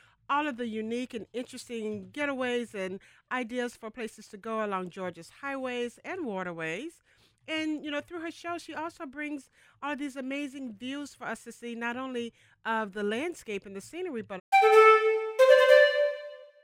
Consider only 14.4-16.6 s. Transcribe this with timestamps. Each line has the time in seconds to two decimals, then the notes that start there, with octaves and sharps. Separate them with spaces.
14.52 G5
14.62 A4
14.72 A4
15.39 C5
15.49 D5
15.58 C5
15.69 D5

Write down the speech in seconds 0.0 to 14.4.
all of the unique and interesting getaways and ideas for places to go along Georgia's highways and waterways. And, you know, through her show, she also brings all of these amazing views for us to see, not only of the landscape and the scenery, but